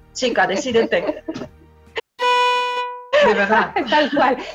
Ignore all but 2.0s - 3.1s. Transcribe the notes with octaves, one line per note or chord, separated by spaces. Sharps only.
B4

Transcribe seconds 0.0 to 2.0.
Chica, decídete.